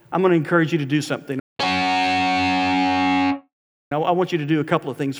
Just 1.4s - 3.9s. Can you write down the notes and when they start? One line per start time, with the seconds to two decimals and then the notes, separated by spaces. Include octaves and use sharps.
1.60 C#4 F#4